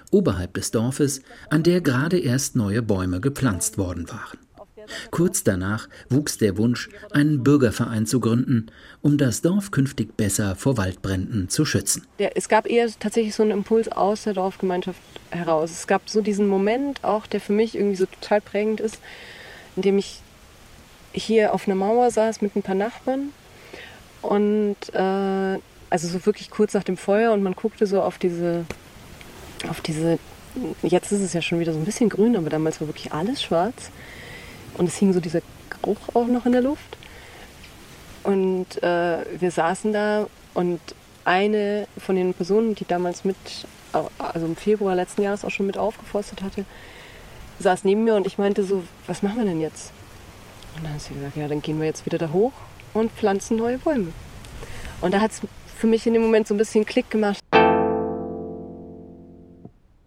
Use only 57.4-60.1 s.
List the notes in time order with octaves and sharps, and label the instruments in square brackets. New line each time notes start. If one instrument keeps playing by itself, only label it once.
[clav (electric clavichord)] F2 E3 A3 A4 G5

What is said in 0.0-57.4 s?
oberhalb des Dorfes, an der gerade erst neue Bäume gepflanzt worden waren. Kurz danach wuchs der Wunsch, einen Bürgerverein zu gründen, um das Dorf künftig besser vor Waldbränden zu schützen. Der, es gab eher tatsächlich so einen Impuls aus der Dorfgemeinschaft heraus. Es gab so diesen Moment auch, der für mich irgendwie so total prägend ist, in dem ich hier auf einer Mauer saß mit ein paar Nachbarn und äh, also so wirklich kurz nach dem Feuer und man guckte so auf diese, auf diese, jetzt ist es ja schon wieder so ein bisschen grün, aber damals war wirklich alles schwarz und es hing so dieser Geruch auch noch in der Luft. Und äh, wir saßen da und eine von den Personen, die damals mit, also im Februar letzten Jahres auch schon mit aufgeforstet hatte, saß neben mir und ich meinte so, was machen wir denn jetzt? Und dann hat sie gesagt, ja, dann gehen wir jetzt wieder da hoch und pflanzen neue Bäume. Und da hat es für mich in dem Moment so ein bisschen Klick gemacht.